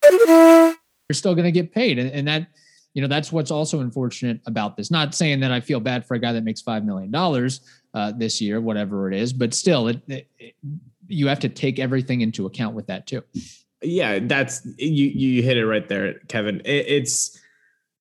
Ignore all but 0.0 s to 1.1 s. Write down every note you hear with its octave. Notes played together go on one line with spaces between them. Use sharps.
D5
F#4
A#4
E4